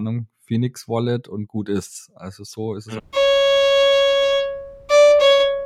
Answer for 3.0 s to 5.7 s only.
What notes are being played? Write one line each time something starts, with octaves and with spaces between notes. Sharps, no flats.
C#5
D5
C#5